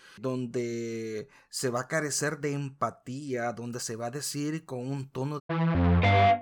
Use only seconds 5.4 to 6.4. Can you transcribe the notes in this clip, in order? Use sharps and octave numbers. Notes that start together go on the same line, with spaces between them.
E3
F2
G2 B3 F5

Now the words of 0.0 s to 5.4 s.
donde se va a carecer de empatía, donde se va a decir con un tono